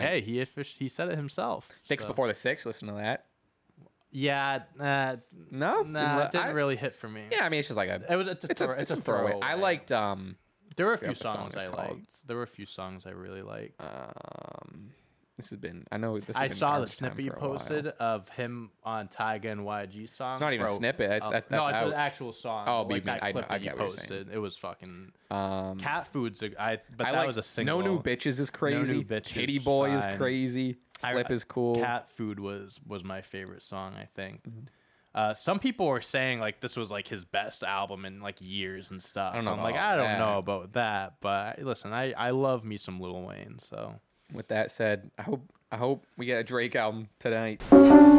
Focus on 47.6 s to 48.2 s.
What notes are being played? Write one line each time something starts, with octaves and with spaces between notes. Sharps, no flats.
C#4
D4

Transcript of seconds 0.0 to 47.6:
Hey, he he said it himself. Six so- before the six. Listen to that. Yeah, uh, No, nah, it didn't I- really hit for me. Yeah, I mean it's just like a. It was a, it's a, it's a, throw- it's it's a throwaway. I liked um There were a few songs I called. liked. There were a few songs I really liked. um. This has been. I know this. I saw the snippet you a while. posted of him on Tyga and YG song. It's not even a snippet, that's- uh, that's- no, that's it's an actual song. Oh, like that I- clip I that you posted. It was fucking. Um, Cat Food's. I but I that like was a single. No new bitches is crazy. New Bitches, Titty boy fine. is crazy. I- Slip is cool. Cat Food was was my favorite song. I think. Mm-hmm. Uh, some people were saying like this was like his best album in like years and stuff. I don't know I'm like I don't that. know about that, but listen, I I love me some Lil Wayne. So With that said, I hope I hope we get a Drake album tonight.